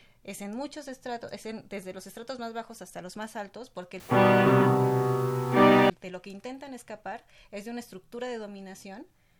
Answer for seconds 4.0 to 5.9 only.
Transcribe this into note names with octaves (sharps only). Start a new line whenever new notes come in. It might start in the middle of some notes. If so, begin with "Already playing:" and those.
B2 D#3 G3 B3
C3
G3 B3 D#4 G4 D5